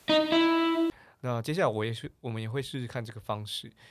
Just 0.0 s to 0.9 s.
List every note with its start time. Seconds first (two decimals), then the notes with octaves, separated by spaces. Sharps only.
0.09 D#4
0.32 E4